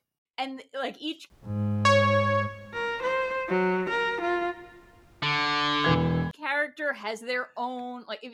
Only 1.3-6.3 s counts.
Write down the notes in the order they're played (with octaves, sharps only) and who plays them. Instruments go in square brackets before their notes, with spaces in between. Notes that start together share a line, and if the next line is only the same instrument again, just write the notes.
[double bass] G#2
[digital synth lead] C#5
[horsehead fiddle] A#4
C5
F#3
A#4
F4
[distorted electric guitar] D3
[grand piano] E1 E3 G#6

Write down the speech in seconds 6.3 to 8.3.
character has their own like if